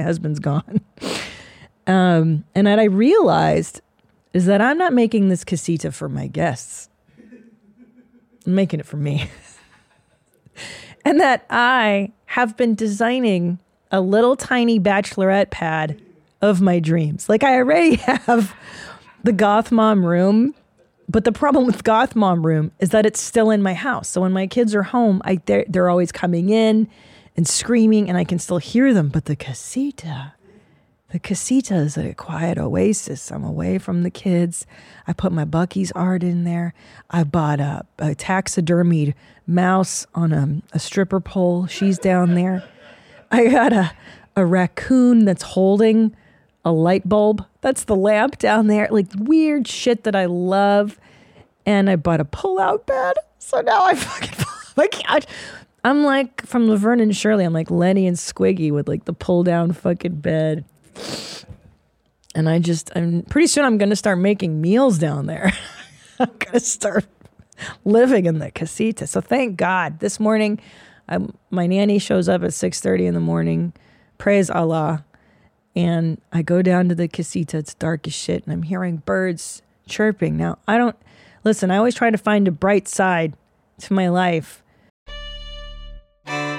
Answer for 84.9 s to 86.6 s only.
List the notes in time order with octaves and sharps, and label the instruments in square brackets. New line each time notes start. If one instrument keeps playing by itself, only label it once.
[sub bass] D1 [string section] D5
[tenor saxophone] D3 [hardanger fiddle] F#4 D5 [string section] C5 B5 E6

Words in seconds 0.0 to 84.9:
husband's gone. Um, and I realized is that I'm not making this casita for my guests. I'm making it for me. and that I have been designing a little tiny bachelorette pad of my dreams. Like I already have the goth mom room, but the problem with goth mom room is that it's still in my house. So when my kids are home, I they're, they're always coming in and screaming and I can still hear them, but the casita the casita is a quiet oasis. I'm away from the kids. I put my Buc-ee's art in there. I bought a, a taxidermied mouse on a, a stripper pole. She's down there. I got a, a raccoon that's holding a light bulb. That's the lamp down there. Like weird shit that I love. And I bought a pull out bed. So now I fucking my couch. I'm like from Laverne and Shirley. I'm like Lenny and Squiggy with like the pull down fucking bed. And I just, I'm pretty soon I'm going to start making meals down there. I'm going to start living in the casita. So thank God. This morning, I'm, my nanny shows up at 6.30 in the morning. Praise Allah. And I go down to the casita. It's dark as shit. And I'm hearing birds chirping. Now, I don't, listen, I always try to find a bright side to my life.